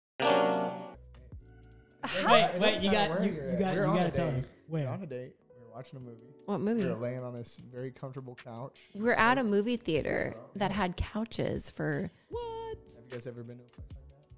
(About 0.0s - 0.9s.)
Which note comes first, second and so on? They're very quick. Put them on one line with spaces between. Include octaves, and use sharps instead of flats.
C3 A#3 D4 C#4 F#3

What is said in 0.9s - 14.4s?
It, How- Wait, wait, you got- where you- you're you at. got- We're you on gotta a tell date. us. Where? We're on a date. We're watching a movie. What movie? We're laying on this very comfortable couch. We're at a movie theater that had couches for. What? Have you guys ever been to a place like